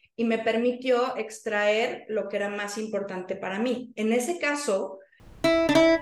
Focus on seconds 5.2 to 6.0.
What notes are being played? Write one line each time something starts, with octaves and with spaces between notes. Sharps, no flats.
E4
D4
E4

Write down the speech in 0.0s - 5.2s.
y me permitió extraer lo que era más importante para mí. En ese caso,